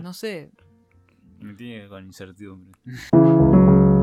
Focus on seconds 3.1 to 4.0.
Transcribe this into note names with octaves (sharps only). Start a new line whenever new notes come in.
C#3 E3
C#2
F#3
C#3